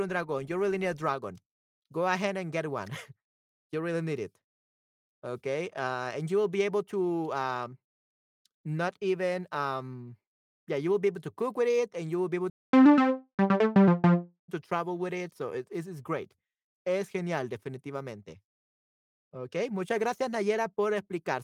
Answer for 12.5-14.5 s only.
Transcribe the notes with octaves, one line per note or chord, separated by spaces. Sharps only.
C4
D4
C4
G3
G3
A3
G3
F3
F3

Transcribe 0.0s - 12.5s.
un dragón. You really need a dragon. Go ahead and get one. you really need it. okay uh, and you will be able to um, not even um, yeah you will be able to cook with it and you will be able